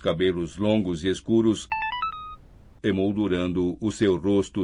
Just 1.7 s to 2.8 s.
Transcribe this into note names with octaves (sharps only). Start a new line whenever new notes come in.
A5
A5
B5
E6
D#6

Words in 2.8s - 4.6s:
emoldurando o seu rosto